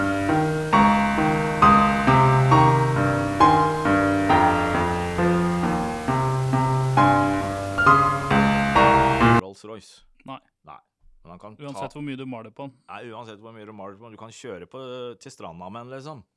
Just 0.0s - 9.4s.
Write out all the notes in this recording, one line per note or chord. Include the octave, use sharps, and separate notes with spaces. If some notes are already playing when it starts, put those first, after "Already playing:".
Already playing: G2 F6
D#3
C#2 A#5 C#6
D#3
C#2 C6 D#6
C3
D#3 A#5 C#6
G2
D#3 G#5 C6
G2
F2 G5 A#5
F2
F3
D#2
C3
C3
G2 G#5 C6
G2
F6
C#3 C6 D#6
C#2
C2 A#5 C#6
A#2